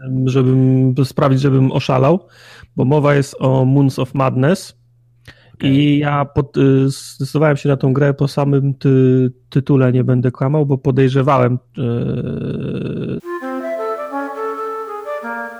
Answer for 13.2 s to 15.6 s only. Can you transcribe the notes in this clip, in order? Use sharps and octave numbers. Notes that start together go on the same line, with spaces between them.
F4
C4
E5
A4
D5
C#4
A4
A4
G#4
D5
A#3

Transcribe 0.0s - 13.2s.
Żebym sprawić, żebym oszalał, bo mowa jest o Moons of Madness. Okay. I ja pod, y, zdecydowałem się na tą grę po samym ty, tytule, nie będę kłamał, bo podejrzewałem yy,